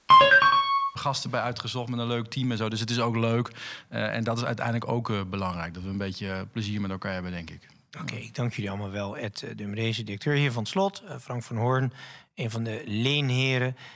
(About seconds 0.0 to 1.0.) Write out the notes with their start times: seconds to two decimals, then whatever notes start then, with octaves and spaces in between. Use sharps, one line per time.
0.10 C6
0.21 C#5
0.31 G6
0.42 C#6
0.52 C#6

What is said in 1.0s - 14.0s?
we gasten bij uitgezocht met een leuk team en zo. Dus het is ook leuk. Uh, en dat is uiteindelijk ook belangrijk. Dat we een beetje plezier met elkaar hebben, denk ik. Oké, okay, dank jullie allemaal wel. Ed Dumreese, directeur hier van het slot. Frank van Hoorn, een van de leenheren.